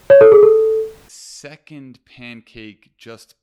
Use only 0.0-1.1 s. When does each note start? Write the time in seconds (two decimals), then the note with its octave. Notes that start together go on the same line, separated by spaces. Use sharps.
0.10 C#5
0.21 A4
0.32 G#4
0.43 A4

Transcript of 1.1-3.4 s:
second pancake just